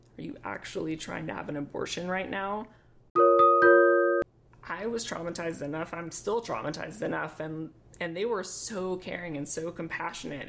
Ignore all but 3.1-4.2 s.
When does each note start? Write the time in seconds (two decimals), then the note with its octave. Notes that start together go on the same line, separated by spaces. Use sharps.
3.15 F4 A#4 C#5 D#6
3.39 D#6
3.62 F4 A#4 C#5 G6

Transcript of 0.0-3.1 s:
are you actually trying to have an abortion right now?